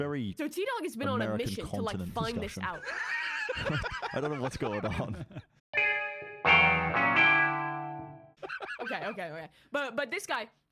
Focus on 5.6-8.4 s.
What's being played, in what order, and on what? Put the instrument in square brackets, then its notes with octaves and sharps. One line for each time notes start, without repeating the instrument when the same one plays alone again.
[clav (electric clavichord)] G#4 D5
E2 D#3 F#3 A4 F5 G5
A#2 F#3 C#4
D3 E4 G5